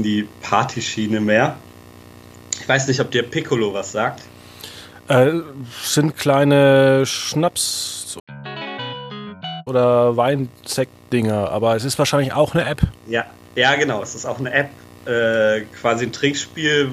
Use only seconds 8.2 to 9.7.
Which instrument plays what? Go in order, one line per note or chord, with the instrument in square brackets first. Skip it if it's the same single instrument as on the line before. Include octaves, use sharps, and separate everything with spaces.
[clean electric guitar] C#2
G#3 F#4
E4
C#4
F#4
B2 B4
C#2
G#3
F#2
E3 F#5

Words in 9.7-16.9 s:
oder Weinsekt-Dinger, aber es ist wahrscheinlich auch eine App. Ja, ja, genau. Es ist auch eine App äh, quasi ein Trinkspiel,